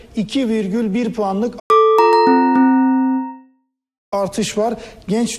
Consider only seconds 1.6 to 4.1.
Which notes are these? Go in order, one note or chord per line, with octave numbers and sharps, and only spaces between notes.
A4 D6
F4 A#5
A#5
C4
C4